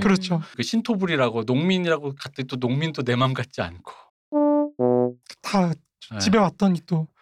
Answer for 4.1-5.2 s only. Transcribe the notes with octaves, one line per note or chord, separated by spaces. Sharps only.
D4
B2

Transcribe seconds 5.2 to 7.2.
다 네. 집에 왔더니 또